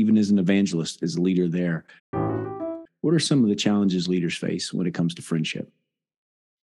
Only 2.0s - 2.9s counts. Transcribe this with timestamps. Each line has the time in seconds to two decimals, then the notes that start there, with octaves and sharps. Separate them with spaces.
2.13 A1 G2 E3 G4
2.29 F#4
2.45 G4
2.60 E4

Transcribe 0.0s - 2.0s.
even as an evangelist as a leader there?